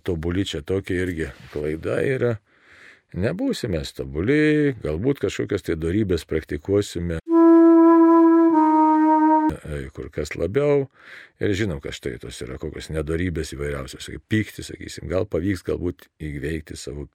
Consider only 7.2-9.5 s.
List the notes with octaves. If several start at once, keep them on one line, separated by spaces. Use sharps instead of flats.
E4
D#4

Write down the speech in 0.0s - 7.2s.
tobuli, čia tokia irgi klaida yra. Nebūsime stabuli, galbūt kažkokias tai darybės praktikuosime